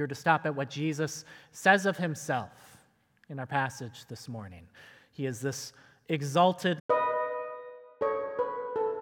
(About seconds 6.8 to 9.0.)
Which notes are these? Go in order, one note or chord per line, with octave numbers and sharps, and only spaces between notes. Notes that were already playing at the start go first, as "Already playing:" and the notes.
B4 D#5
A4 C#5
B4
A4